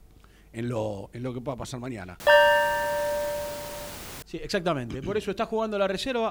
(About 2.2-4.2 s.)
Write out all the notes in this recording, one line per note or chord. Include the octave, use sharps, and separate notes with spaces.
D5 A#5 G6